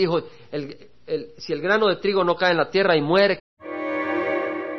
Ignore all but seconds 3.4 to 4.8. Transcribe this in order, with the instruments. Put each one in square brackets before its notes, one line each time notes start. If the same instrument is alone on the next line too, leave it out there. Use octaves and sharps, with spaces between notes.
[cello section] D#4 F4 G4 B4 C#5 D5